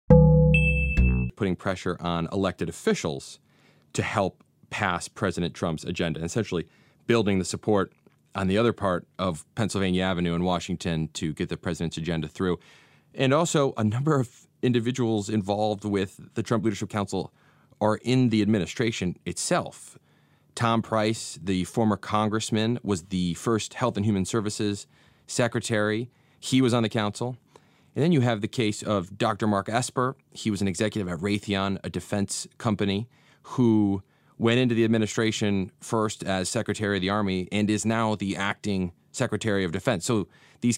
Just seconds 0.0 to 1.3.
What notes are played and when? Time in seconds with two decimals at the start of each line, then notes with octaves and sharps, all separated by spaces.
0.10 C2 D#3
0.54 E7
0.97 B1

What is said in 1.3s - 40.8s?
putting pressure on elected officials to help pass President Trump's agenda, essentially building the support on the other part of Pennsylvania Avenue in Washington to get the president's agenda through. And also, a number of individuals involved with the Trump Leadership Council are in the administration itself. Tom Price, the former congressman, was the first Health and Human Services secretary. He was on the council. And then you have the case of Dr. Mark Esper. He was an executive at Raytheon, a defense company, who went into the administration first as Secretary of the Army and is now the acting Secretary of Defense. So these